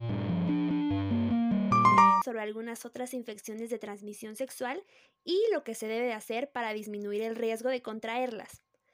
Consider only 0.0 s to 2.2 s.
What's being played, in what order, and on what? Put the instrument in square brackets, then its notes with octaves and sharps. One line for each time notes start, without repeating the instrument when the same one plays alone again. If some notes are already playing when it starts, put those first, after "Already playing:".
Already playing: [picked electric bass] A#2
G2
F3
D4
D4
G2
A#3
A#3
G3
[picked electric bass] A#2 [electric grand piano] D6
[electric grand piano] C6
[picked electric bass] G3
[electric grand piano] A#5 D6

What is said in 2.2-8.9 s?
sobre algunas otras infecciones de transmisión sexual y lo que se debe hacer para disminuir el riesgo de contraerlas.